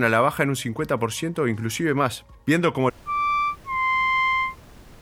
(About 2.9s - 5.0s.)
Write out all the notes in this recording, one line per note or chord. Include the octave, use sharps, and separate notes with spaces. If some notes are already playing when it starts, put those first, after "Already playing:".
D6
C6